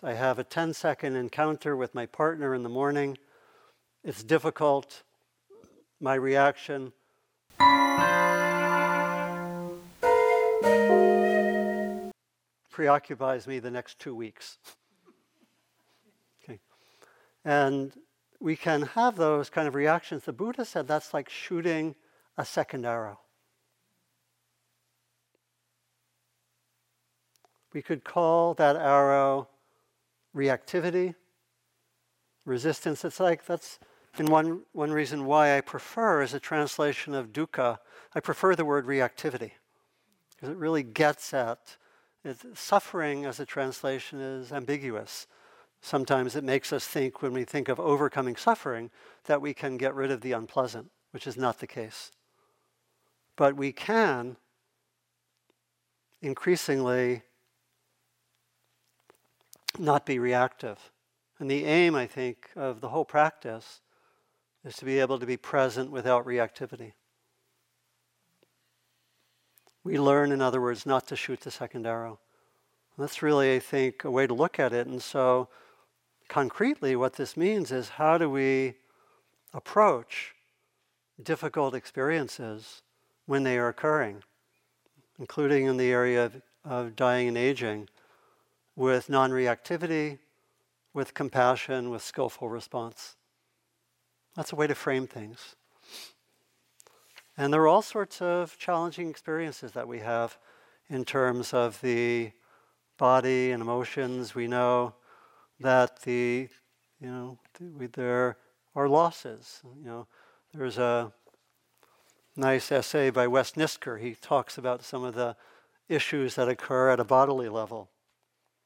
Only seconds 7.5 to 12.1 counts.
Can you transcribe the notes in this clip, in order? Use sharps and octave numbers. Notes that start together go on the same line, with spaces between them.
C#4 D4 F4 B5
F3 D4 C5
A4 B4 F5 A#5
G#3 A#4 D5 D#5
F#4 G#4 F5